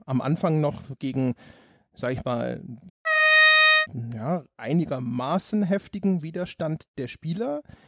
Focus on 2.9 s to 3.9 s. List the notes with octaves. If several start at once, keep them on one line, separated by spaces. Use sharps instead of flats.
D#5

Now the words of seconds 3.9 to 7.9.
ja, einigermaßen heftigen Widerstand der Spieler,